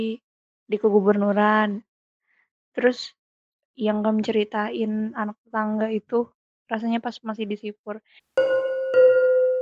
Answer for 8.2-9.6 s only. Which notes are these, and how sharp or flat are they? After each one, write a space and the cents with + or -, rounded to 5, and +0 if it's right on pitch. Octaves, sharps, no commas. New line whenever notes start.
C5 +5
C5 -45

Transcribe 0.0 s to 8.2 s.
di kegubernuran, terus yang kami ceritain anak tetangga itu, rasanya pas masih di Sipur.